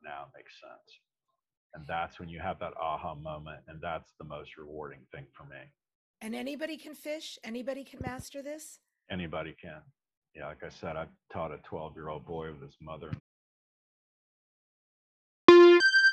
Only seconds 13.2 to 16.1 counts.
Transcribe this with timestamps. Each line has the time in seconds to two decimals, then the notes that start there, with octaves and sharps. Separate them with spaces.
15.48 F4
15.80 G6